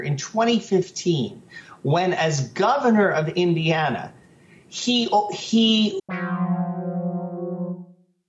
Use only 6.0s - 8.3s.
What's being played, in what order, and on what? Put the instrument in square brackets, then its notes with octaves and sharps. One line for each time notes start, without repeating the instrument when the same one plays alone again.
[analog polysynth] F3 F#3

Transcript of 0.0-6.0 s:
in 2015 when, as governor of Indiana, he he